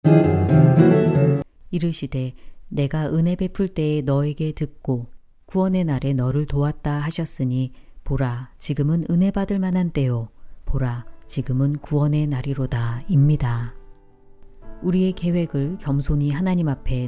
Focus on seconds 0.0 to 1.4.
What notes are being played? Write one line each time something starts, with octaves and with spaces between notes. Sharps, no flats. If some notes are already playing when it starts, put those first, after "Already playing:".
D#3 F3 D4 E4 G#4
F#2
C3 D#3 F3
E3 F#3 A#3 D#4 E4 F#4
A4 E5
C#3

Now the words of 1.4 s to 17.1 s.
이르시되 내가 은혜 베풀 때에 너에게 듣고 구원의 날에 너를 도왔다 하셨으니 보라 지금은 은혜 받을 만한 때요 보라 지금은 구원의 날이로다 입니다. 우리의 계획을 겸손히 하나님 앞에